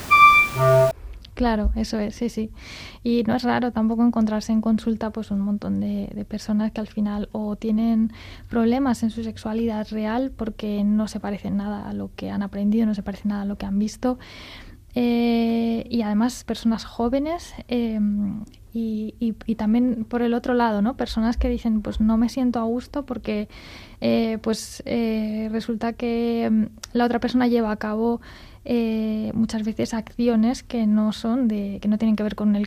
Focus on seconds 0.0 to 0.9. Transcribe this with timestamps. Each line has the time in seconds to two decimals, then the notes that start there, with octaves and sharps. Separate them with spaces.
0.11 D6
0.55 C3